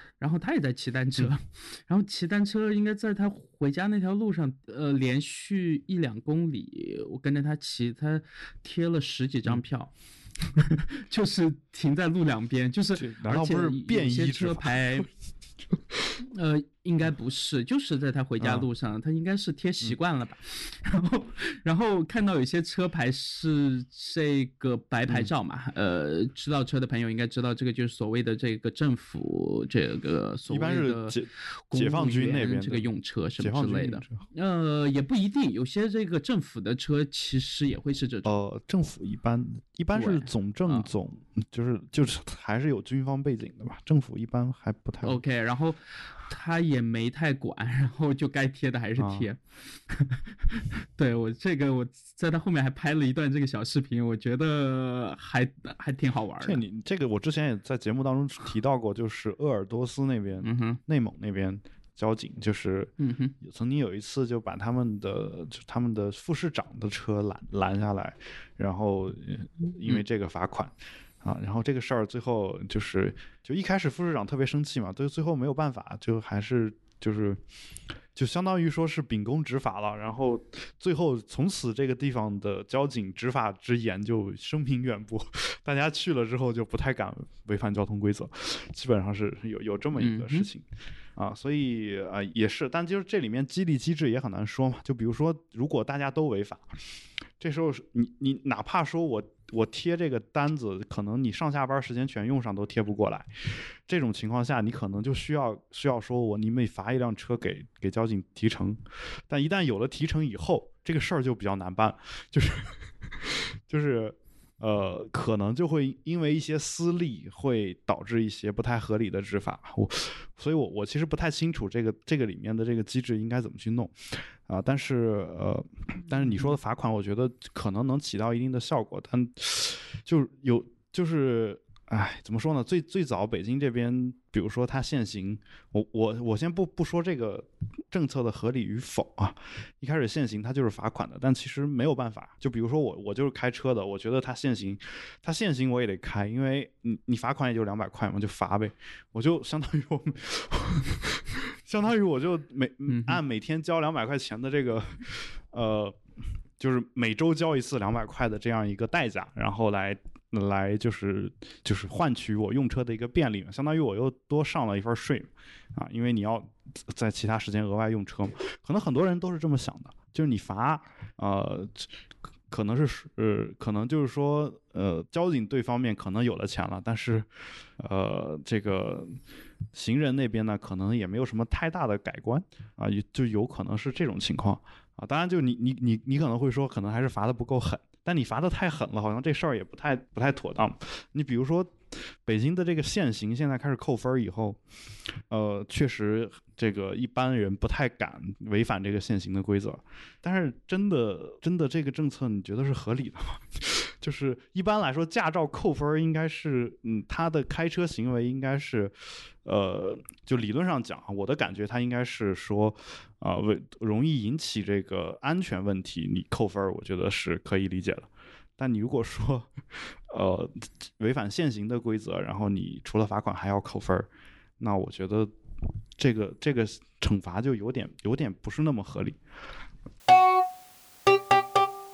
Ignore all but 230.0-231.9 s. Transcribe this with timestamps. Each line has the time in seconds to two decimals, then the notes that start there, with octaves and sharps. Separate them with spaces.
230.08 F#4
231.07 G4
231.31 G4
231.56 G4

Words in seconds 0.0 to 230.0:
然后他也在骑单车，然后骑单车应该在他回家那条路上，呃，连续一两公里，我跟着他骑，他贴了十几张票。就是停在路两边，就是而且有些车 牌，呃。应该不是，就是在他回家路上，他应该是贴习惯了吧。然后，然后看到有些车牌是这个白牌照嘛，呃，知道车的朋友应该知道，这个就是所谓的这个政府这个所谓的解解放军那边这个用车什么之类的。呃，也不一定，有些这个政府的车其实也会是这种。呃，政府一般一般是总政总，就是就是还是有军方背景的吧。政府一般还不太 OK。然后。他也没太管， 然后就该贴的还是贴。对我这个，我在他后面还拍了一段这个小视频，我觉得还还挺好玩的。这你这个我之前也在节目当中提到过，就是鄂尔多斯那边，嗯内蒙那边交警就是，曾经有一次就把他们的就他们的副市长的车拦拦下来，然后因为这个罚款。啊，然后这个事儿最后就是，就一开始副市长特别生气嘛，最最后没有办法，就还是就是，就相当于说是秉公执法了。然后最后从此这个地方的交警执法之严就声名远播，大家去了之后就不太敢违反交通规则，基本上是有有这么一个事情，啊，所以啊也是，但就是这里面激励机制也很难说嘛。就比如说，如果大家都违法，这时候你你哪怕说我。我贴这个单子，可能你上下班时间全用上都贴不过来。这种情况下，你可能就需要需要说我你每罚一辆车给给交警提成。但一旦有了提成以后，这个事儿就比较难办，就是就是。呃，可能就会因为一些私利，会导致一些不太合理的执法。我，所以我我其实不太清楚这个这个里面的这个机制应该怎么去弄，啊，但是呃，但是你说的罚款，我觉得可能能起到一定的效果，但就有就是。哎，怎么说呢？最最早北京这边，比如说它限行，我我我先不不说这个政策的合理与否啊。一开始限行它就是罚款的，但其实没有办法。就比如说我我就是开车的，我觉得它限行，它限行我也得开，因为你你罚款也就两百块嘛，就罚呗。我就相当于我，相当于我就每按每天交两百块钱的这个，呃，就是每周交一次两百块的这样一个代价，然后来。来就是就是换取我用车的一个便利嘛，相当于我又多上了一份税，啊，因为你要在其他时间额外用车，可能很多人都是这么想的，就是你罚，呃，可能是呃，可能就是说，呃，交警队方面可能有了钱了，但是，呃，这个行人那边呢，可能也没有什么太大的改观啊，就有可能是这种情况啊。当然，就你你你你可能会说，可能还是罚的不够狠，但你罚的太狠了，好像这事儿也不太不太妥当。你比如说。北京的这个限行现在开始扣分儿以后，呃，确实这个一般人不太敢违反这个限行的规则。但是真的真的这个政策你觉得是合理的吗？就是一般来说，驾照扣分应该是，嗯，他的开车行为应该是，呃，就理论上讲啊，我的感觉他应该是说，啊，为容易引起这个安全问题，你扣分，我觉得是可以理解的。但你如果说，呃，违反现行的规则，然后你除了罚款还要扣分儿，那我觉得这个这个惩罚就有点有点不是那么合理。